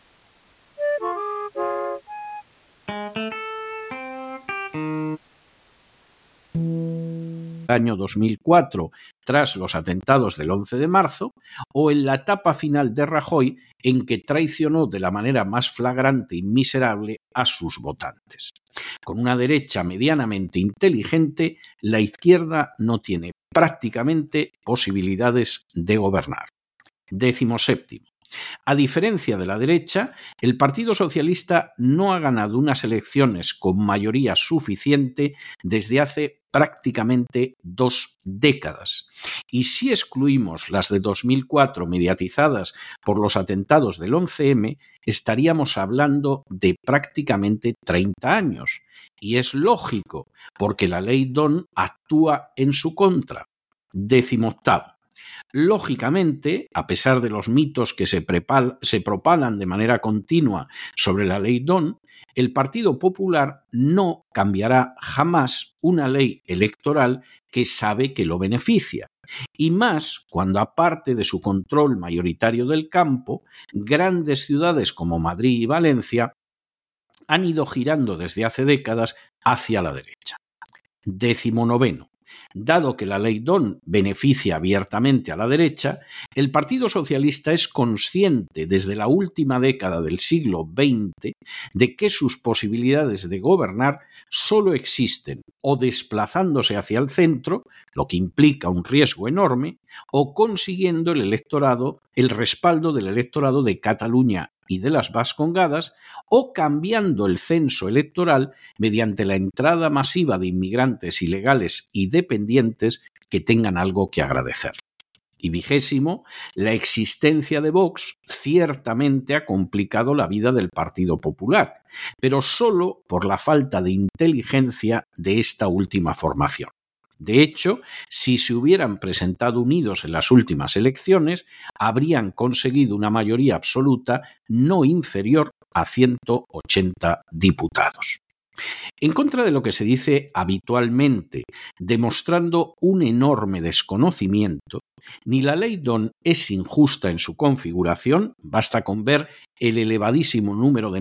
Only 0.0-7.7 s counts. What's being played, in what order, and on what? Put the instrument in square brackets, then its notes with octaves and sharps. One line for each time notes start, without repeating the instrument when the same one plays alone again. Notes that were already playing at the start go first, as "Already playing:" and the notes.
[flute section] D5
F4 A4 C#6
G#4 D6
F4 G#4 C#5
G#5
[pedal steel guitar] G#3
A3
A4
C4
G4
D#3
[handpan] E3